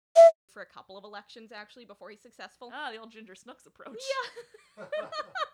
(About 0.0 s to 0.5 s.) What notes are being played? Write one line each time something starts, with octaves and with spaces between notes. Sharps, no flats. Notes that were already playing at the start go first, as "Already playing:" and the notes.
E5